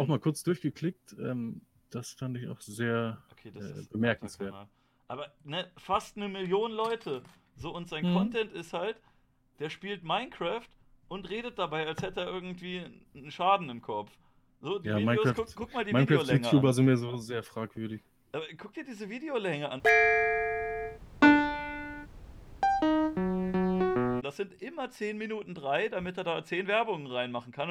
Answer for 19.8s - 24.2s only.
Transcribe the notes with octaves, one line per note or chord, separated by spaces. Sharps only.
A4 F5 G#6 A#6 C7 D7
D4
G5
D#4
F#3
F#3
F#4
B2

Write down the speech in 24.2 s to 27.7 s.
Das sind immer 10 Minuten 3, damit er da 10 Werbungen reinmachen kann.